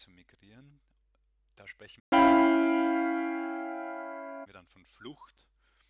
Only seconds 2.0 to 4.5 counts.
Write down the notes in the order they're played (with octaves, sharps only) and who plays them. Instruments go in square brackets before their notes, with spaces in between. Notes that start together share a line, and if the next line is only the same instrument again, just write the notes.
[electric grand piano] C#4 E4 F5 G5 B5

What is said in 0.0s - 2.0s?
zu migrieren. Da sprechen